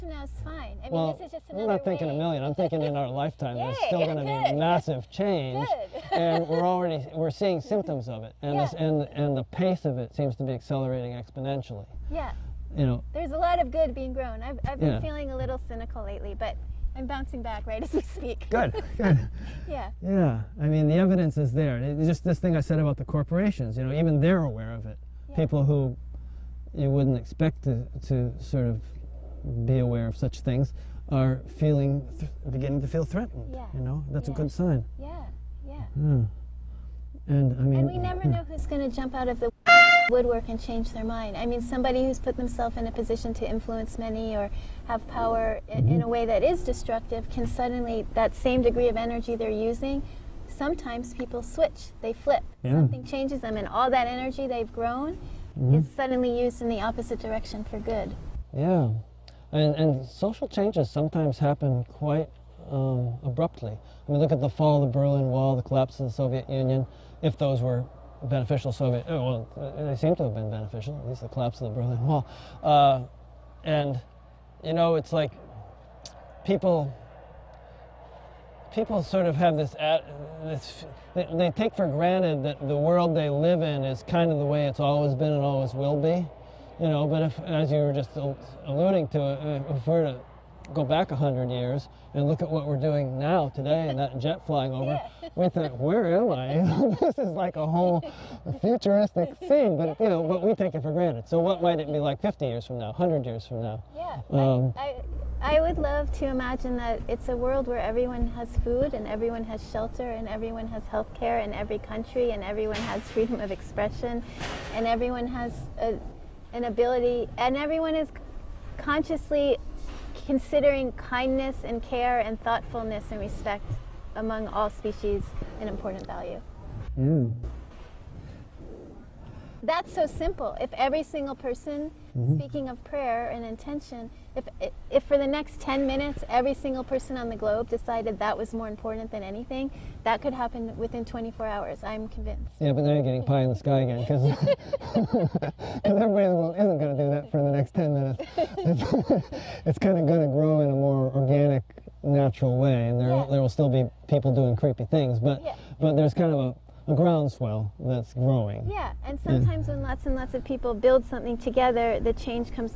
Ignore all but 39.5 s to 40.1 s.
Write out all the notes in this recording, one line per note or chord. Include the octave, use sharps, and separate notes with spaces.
F5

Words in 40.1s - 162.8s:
woodwork and change their mind. I mean, somebody who's put themselves in a position to influence many or have power i- in mm-hmm. a way that is destructive can suddenly, that same degree of energy they're using, sometimes people switch, they flip. Yeah. Something changes them, and all that energy they've grown is suddenly used in the opposite direction for good. Yeah, and and social changes sometimes happen quite um, abruptly. I mean, look at the fall of the Berlin Wall, the collapse of the Soviet Union. If those were beneficial Soviet, oh, well, they seem to have been beneficial. At least the collapse of the Berlin Wall, uh, and you know, it's like people. People sort of have this, this they, they take for granted that the world they live in is kind of the way it's always been and always will be. You know, but if, as you were just alluding to, uh, if we're to go back a hundred years and look at what we're doing now today and that jet flying over, we think, where am I? this is like a whole futuristic scene, but you know, but we take it for granted. So what might it be like 50 years from now, 100 years from now? Yeah. Um, I, I, I would love to imagine that it's a world where everyone has food and everyone has shelter and everyone has health care in every country and everyone has freedom of expression and everyone has a, an ability and everyone is consciously considering kindness and care and thoughtfulness and respect among all species an important value. Yeah. That's so simple. If every single person, Mm-hmm. speaking of prayer and intention, if, if for the next 10 minutes every single person on the globe decided that was more important than anything, that could happen within 24 hours. I'm convinced. Yeah, but now you're getting pie in the sky again because everybody in the world isn't going to do that for the next 10 minutes. It's, it's kind of going to grow in a more organic, natural way, and there, Yeah. there will still be people doing creepy things, but, Yeah. but there's kind of a, a groundswell that's growing. Yeah, and sometimes when lots and lots of people build something together, the change comes